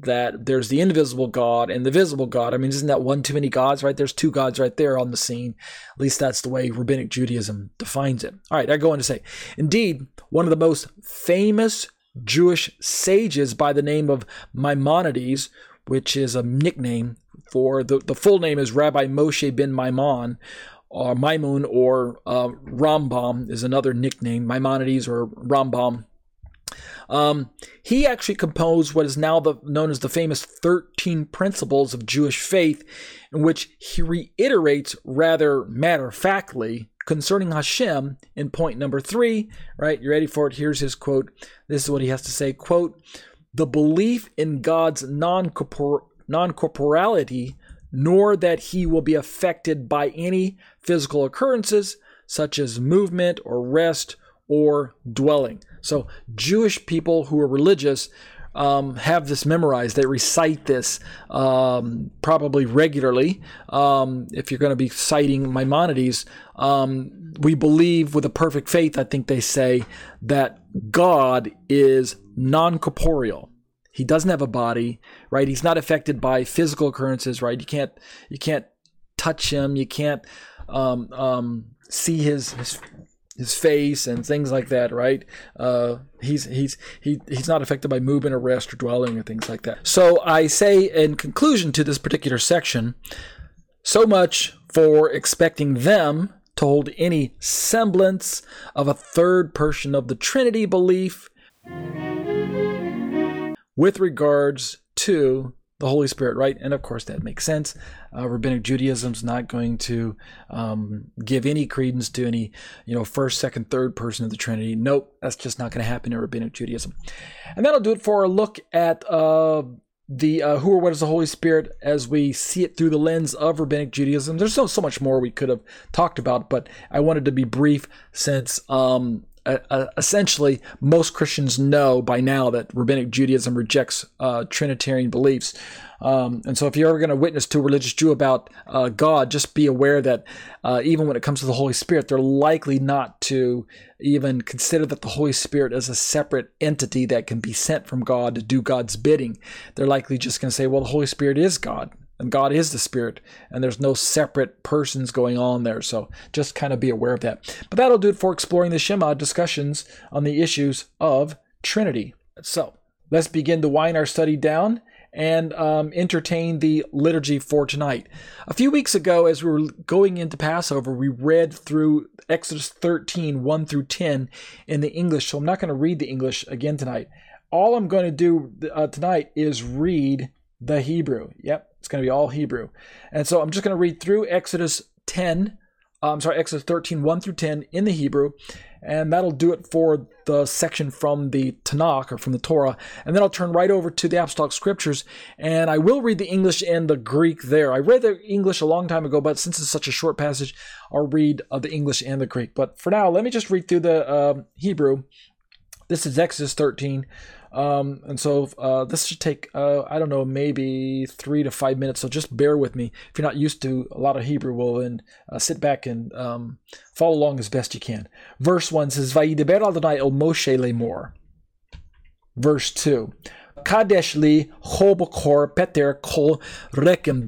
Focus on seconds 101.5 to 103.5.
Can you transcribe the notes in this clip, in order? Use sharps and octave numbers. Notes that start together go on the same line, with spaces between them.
F2 C3 D#3 F4
D#4 F#4
D#2 C#3 F#3 F4 G#4
G#4 C5
D#2 D#3 A#3 C#4 F4
D#4 F#4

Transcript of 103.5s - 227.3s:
with regards to the Holy Spirit, right? And of course, that makes sense. Uh, Rabbinic Judaism's not going to um, give any credence to any, you know, first, second, third person of the Trinity. Nope, that's just not going to happen in Rabbinic Judaism. And that'll do it for a look at uh, the uh, who or what is the Holy Spirit as we see it through the lens of Rabbinic Judaism. There's so so much more we could have talked about, but I wanted to be brief since um, uh, essentially, most Christians know by now that Rabbinic Judaism rejects uh, Trinitarian beliefs. Um, and so, if you're ever going to witness to a religious Jew about uh, God, just be aware that uh, even when it comes to the Holy Spirit, they're likely not to even consider that the Holy Spirit is a separate entity that can be sent from God to do God's bidding. They're likely just going to say, well, the Holy Spirit is God and God is the Spirit, and there's no separate persons going on there. So just kind of be aware of that. But that'll do it for exploring the Shema discussions on the issues of Trinity. So let's begin to wind our study down and um, entertain the liturgy for tonight. A few weeks ago, as we were going into Passover, we read through Exodus 13, 1 through 10 in the English. So I'm not going to read the English again tonight. All I'm going to do uh, tonight is read the Hebrew. Yep, it's going to be all Hebrew. And so I'm just going to read through Exodus 10, uh, I'm sorry, Exodus 13, 1 through 10 in the Hebrew. And that'll do it for the section from the Tanakh or from the Torah. And then I'll turn right over to the Apostolic Scriptures. And I will read the English and the Greek there. I read the English a long time ago, but since it's such a short passage, I'll read uh, the English and the Greek. But for now, let me just read through the uh, Hebrew. This is Exodus 13. Um, and so uh, this should take, uh, I don't know, maybe three to five minutes. So just bear with me. If you're not used to a lot of Hebrew, well, then uh, sit back and um, follow along as best you can. Verse 1 says, Vayideber Adonai el Moshe lemor. Verse 2. Kadesh li chobokor peter kol rekem